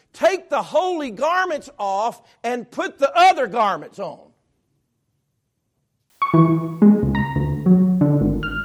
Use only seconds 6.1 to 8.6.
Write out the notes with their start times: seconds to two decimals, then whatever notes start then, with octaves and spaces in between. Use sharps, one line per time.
6.22 C#6
6.34 E3
6.82 G#3
7.03 C#2
7.15 A#5
7.36 D2
7.66 F#3
8.01 D3
8.21 G#1
8.43 F6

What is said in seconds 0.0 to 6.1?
take the holy garments off and put the other garments on.